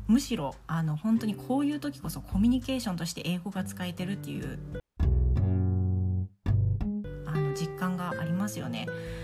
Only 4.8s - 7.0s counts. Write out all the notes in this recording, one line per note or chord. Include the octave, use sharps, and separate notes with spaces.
B1 E2
F#2 A#2
G1 B2
G#3